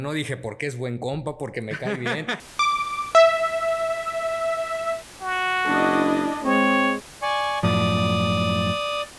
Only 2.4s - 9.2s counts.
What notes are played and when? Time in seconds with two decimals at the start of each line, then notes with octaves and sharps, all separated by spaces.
2.59 D6
3.15 E5
5.22 F#4
5.68 F#1 D4 E4 D#5
6.45 G#3 C4 C#5
7.22 D5 G#5 C#6
7.63 F#2 A2 F3 D5 D#6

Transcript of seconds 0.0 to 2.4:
No dije porque es buen compa, porque me cae bien.